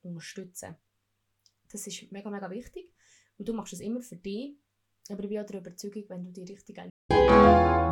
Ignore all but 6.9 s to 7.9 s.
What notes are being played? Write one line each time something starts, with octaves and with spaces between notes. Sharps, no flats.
C2 G#4 B4 G5 C6
B2 G#3 C#4 E4 F#4
E2 F4 F5
F#5 G#5